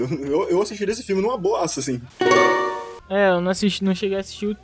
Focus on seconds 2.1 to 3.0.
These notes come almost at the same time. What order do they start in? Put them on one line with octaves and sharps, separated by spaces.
F#4 A#4 C#5 D5